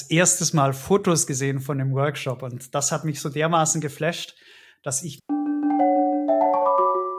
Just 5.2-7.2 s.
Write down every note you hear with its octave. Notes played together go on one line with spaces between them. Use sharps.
D4
D4
D4
G5
C#5 F#5
D4
D4
C#5 E5 G5
F#5 A5
C#5
A5 C#6
C#5 B5 D6
F#4 B5 D6
F#4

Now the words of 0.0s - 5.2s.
erstes Mal Fotos gesehen von dem Workshop und das hat mich so dermaßen geflasht, dass ich